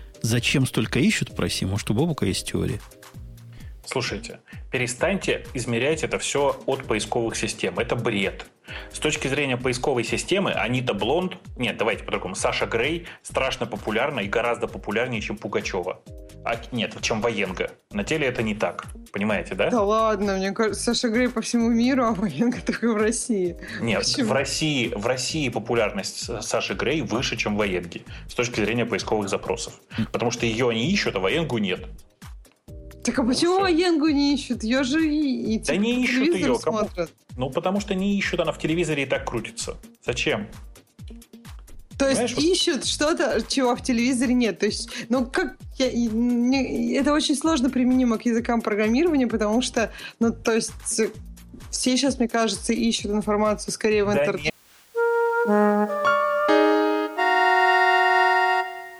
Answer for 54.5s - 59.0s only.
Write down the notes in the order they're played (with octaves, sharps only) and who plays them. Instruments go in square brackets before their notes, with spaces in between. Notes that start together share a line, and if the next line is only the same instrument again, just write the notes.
[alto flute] A#4
G#3
D5
[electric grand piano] C#6 F6
D#4 G#4
[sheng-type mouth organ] F#4 F5 A#5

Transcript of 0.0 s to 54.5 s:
зачем столько ищут про C. Может, у Бобука есть теория? Слушайте, перестаньте измерять это все от поисковых систем. Это бред. С точки зрения поисковой системы, Анита Блонд, нет, давайте по-другому, Саша Грей страшно популярна и гораздо популярнее, чем Пугачева. А, нет, чем Военга. На деле это не так. Понимаете, да? Да ладно, мне кажется, Саша Грей по всему миру, а Военка только в России. Нет, Почему? в России, в России популярность Саши Грей выше, чем Военги с точки зрения поисковых запросов. Потому что ее они ищут, а Военгу нет. Так а почему всё. Военгу не ищут? Ее же и, и Да типа, не по ищут её, кому- смотрят. Ну, потому что не ищут, она в телевизоре и так крутится. Зачем? То есть Понимаешь, вот- ищут что-то, чего в телевизоре нет. То есть, ну как я, не- это очень сложно применимо к языкам программирования, потому что, ну то есть все сейчас, мне кажется, ищут информацию скорее в Да интернете.